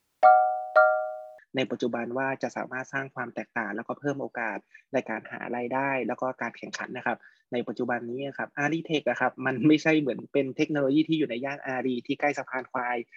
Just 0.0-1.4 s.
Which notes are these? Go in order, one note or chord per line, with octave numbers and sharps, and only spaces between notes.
D#5 F#5 D6 F6
D#5 F#5 D6 F6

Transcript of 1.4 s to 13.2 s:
ในปัจจุบันว่าจะสามารถสร้างความแตกต่าง แล้วก็เพิ่มโอกาสในการหารายได้ แล้วก็การแข่งขันนะครับในปัจจุบันนี้ครับอารีเทคอะครับ มันไม่ใช่เหมือนเป็นเทคโนโลยีที่อยู่ในย่านอารีที่ใกล้สะพานควาย